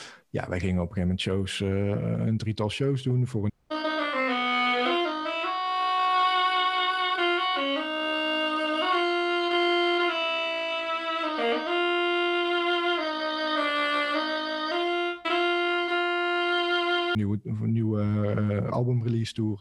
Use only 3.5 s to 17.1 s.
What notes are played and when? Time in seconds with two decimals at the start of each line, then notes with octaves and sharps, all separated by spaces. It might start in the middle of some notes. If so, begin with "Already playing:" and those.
3.70 D#4
3.84 D#4
3.99 D4
4.14 C4
4.29 B3
4.87 F4
5.06 D#4
5.25 E4
5.44 F#4
7.18 F4
7.38 F#4
7.57 C#4
7.76 D#4
8.82 F#4
8.92 F4
9.50 F4
9.99 F4
10.09 E4
11.24 D#4
11.39 A#3
11.53 D#4
11.67 F4
12.98 D#4
13.56 D4
14.15 D#4
14.72 F4
15.25 E4
15.30 F4
15.88 F4